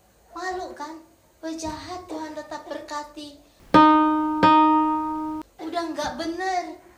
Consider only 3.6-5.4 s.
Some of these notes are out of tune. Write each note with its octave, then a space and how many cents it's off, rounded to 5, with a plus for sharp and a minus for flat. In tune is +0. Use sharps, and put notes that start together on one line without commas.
D#4 -15
D#4 -5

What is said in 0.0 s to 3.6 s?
Malu kan? Wah jahat Tuhan tetap berkati.